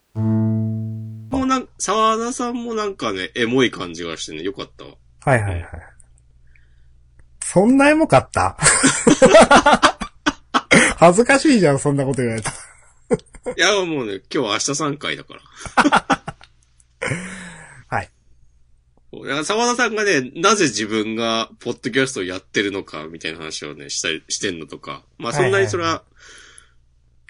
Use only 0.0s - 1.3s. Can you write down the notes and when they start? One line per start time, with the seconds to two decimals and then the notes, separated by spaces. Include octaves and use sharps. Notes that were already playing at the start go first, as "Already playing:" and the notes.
0.16 A2